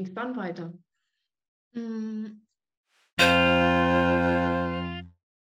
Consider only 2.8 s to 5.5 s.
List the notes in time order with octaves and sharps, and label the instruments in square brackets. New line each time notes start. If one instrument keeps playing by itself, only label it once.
[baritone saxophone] F2 [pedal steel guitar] F4 [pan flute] C5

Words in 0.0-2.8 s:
es dann weiter? Mm,